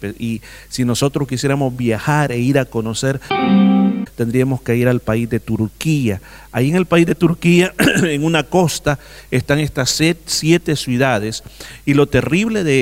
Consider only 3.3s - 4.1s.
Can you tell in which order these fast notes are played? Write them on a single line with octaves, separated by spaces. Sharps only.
G4 F#4 C4 A#3 G3